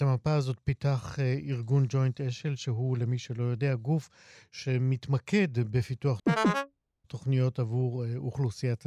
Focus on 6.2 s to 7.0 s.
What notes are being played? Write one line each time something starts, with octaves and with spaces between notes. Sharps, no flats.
D3 A#3
A3
E3 G#3
C#4